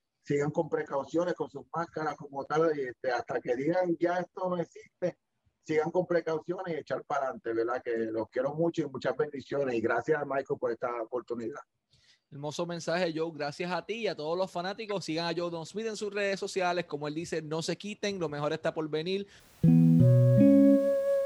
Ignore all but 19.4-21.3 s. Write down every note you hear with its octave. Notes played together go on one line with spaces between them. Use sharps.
E3 B3
B2 C#5
G#3 C#4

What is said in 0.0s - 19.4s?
sigan con precauciones, con sus máscaras como tal, y este, hasta que digan ya esto no existe, sigan con precauciones y echar para adelante, ¿verdad? Que los quiero mucho y muchas bendiciones y gracias a Michael por esta oportunidad. Hermoso mensaje, Joe. Gracias a ti y a todos los fanáticos. Sigan a Joe Don Smith en sus redes sociales. Como él dice, no se quiten, lo mejor está por venir.